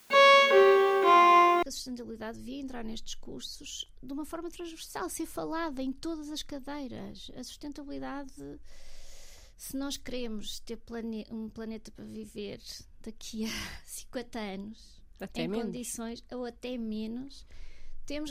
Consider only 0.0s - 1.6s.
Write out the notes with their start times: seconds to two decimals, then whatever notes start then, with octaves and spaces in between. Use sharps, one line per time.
0.12 C#5
0.53 G4
1.05 F4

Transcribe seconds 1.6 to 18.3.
que a sustentabilidade devia entrar nestes cursos de uma forma transversal, ser falada em todas as cadeiras. A sustentabilidade se nós queremos ter plane um planeta para viver daqui a 50 anos, até em menos. condições, ou até menos, temos